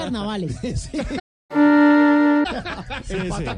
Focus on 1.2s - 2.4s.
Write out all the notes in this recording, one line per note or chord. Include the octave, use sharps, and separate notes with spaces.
D4 A#4